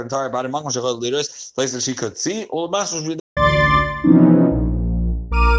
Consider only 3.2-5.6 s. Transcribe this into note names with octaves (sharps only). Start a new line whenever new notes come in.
A1 D2 D5 C6 D6 A6
C3 E3 F3 B3 C#4 D#4
A#1
A#1 A#4 D6 F6 D#7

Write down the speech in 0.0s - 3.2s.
entire body. Places that she could see,